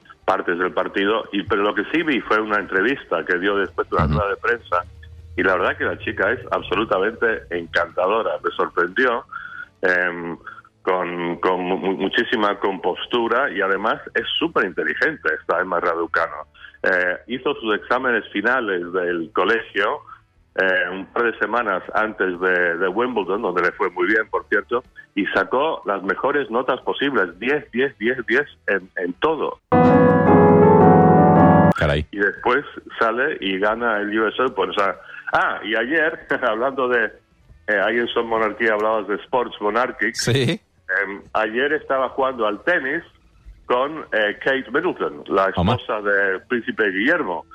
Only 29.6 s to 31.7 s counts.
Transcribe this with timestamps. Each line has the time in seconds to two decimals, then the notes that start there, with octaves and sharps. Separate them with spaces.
29.72 G#1 F#2 E3 B3
29.90 C#4
30.08 B3
30.26 G#1 F#2 E3 G#4
30.62 A4
30.80 G#1 F#2 E3 F#4
31.17 D4
31.36 G#1 F#2 E3 C#4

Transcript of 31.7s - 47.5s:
Caray. Y después sale y gana el US Open. O sea, ah, y ayer, hablando de, eh, ahí en Son Monarquía hablabas de Sports Monarchic, Sí? eh, ayer estaba jugando al tenis con eh, Kate Middleton, la esposa del príncipe Guillermo.